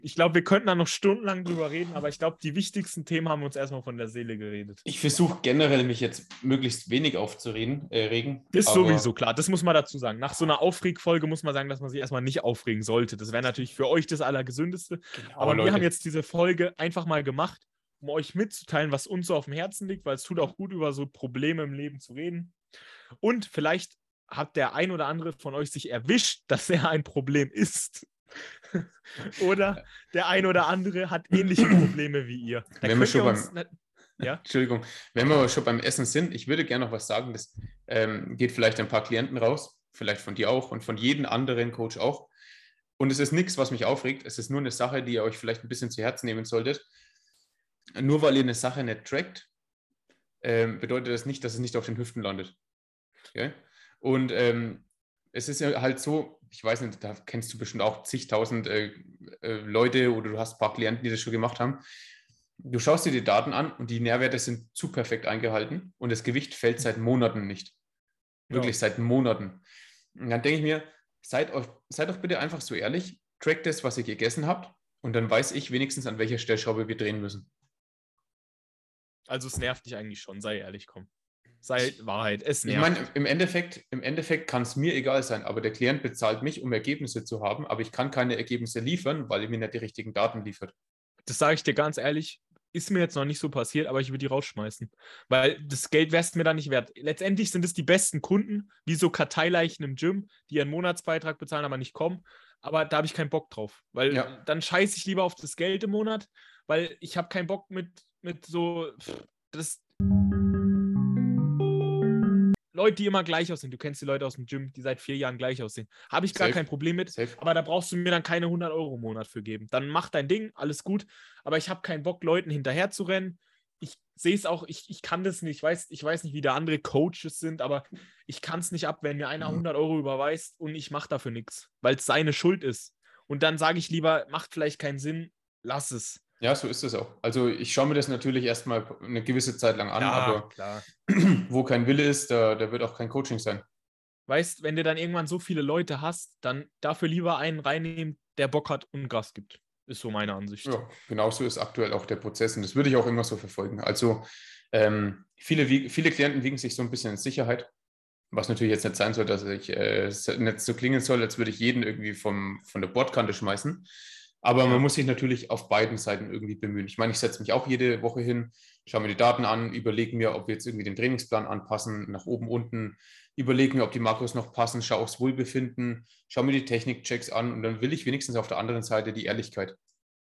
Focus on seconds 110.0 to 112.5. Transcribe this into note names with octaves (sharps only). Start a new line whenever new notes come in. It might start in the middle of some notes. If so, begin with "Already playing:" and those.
Already playing: E2 G2 G3
G2
G3
G3
G3
C3
B3
D3
G4
G4
A3
G3